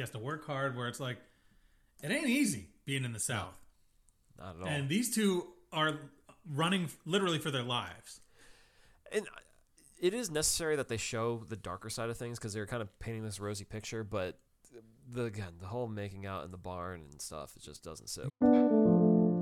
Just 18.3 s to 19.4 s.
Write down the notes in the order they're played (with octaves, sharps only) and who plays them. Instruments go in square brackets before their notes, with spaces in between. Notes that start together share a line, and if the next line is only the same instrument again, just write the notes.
[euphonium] B3 [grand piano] D4
[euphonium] A3
[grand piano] F3
[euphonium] A3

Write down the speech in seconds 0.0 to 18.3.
has to work hard. Where it's like, it ain't easy being in the South. Not at all. And these two are running literally for their lives. and uh, it is necessary that they show the darker side of things because they're kind of painting this rosy picture. But the again, the whole making out in the barn and stuff, it just doesn't sit.